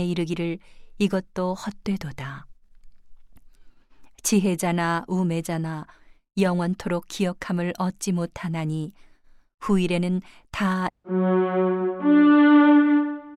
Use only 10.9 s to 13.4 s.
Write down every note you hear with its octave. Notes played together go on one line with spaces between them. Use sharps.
F#3
D4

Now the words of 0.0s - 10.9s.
이르기를 이것도 헛되도다. 지혜자나 우매자나 영원토록 기억함을 얻지 못하나니 후일에는 다